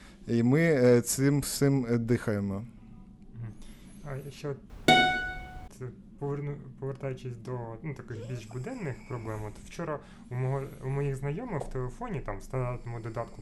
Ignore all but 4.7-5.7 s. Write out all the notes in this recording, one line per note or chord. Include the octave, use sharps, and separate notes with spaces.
F#5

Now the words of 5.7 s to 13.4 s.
е, поверну, повертаючись до ну, таких більш буденних проблем, от вчора у мого у моїх знайомих в телефоні, там в стандартному додатку